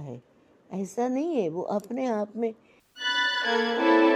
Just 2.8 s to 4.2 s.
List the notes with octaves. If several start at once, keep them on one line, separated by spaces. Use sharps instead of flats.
B5 F#6 A6
A#3 A4 G#6
C4 E4 A4 C#5 D5 A5